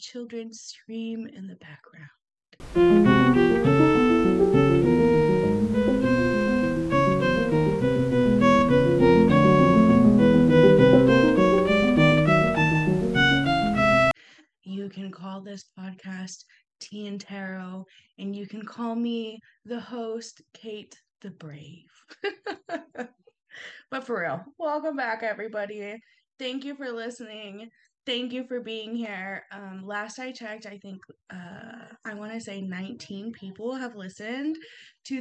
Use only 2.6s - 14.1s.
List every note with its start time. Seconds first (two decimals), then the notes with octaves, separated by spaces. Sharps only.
2.75 F3 F4
2.90 G#3
3.05 C3 F#4
3.19 B3
3.35 F3 G4
3.50 A#3
3.65 C#3 A4
3.79 D#4
3.95 B3
4.09 E4
4.24 F#3
4.39 G4
4.54 C#3 A4
4.69 F3
4.83 E2 A#4
4.99 A#3
5.13 D#3
5.28 F#3
5.43 G#2
5.58 A3
5.73 G#3 B4
5.87 C4
6.02 B2 C5
6.17 F4
6.32 G#3
6.46 B3
6.62 E3
6.76 E3
6.91 C#3 C#5
7.06 F#3
7.21 E2 C5
7.36 A#3
7.51 D#3 A#4
7.66 G3
7.81 C3 B4
7.96 C3
8.11 B2 B4
8.25 G#3
8.40 E2 C#5
8.55 E2
8.70 C#3 B4
8.85 F3
9.00 F2 A#4
9.14 A3
9.29 D3 C#5
9.44 F#3
9.59 F2
9.74 A3
9.88 B2
10.04 G#3
10.19 E2 B4
10.34 E2
10.48 D#3 B4
10.63 G3
10.78 C3 B4
10.93 C4
11.08 A#3 C5
11.23 D#4
11.37 F#3 C#5
11.52 G4
11.67 G#3 D5
11.82 B3
11.97 D#3 D5
12.12 D#3
12.27 F#3 E5
12.41 A#3
12.57 D#3 A5
12.71 D#3
12.87 F#3
13.01 A#3
13.15 C#3 F#5
13.31 C#4
13.45 E3 F5
13.61 G#3
13.76 C3 E5
13.90 C3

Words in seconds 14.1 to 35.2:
You can call this podcast Tea and Tarot, and you can call me the host, Kate the Brave. but for real, welcome back, everybody. Thank you for listening. Thank you for being here. Um, last I checked, I think uh, I want to say 19 people have listened to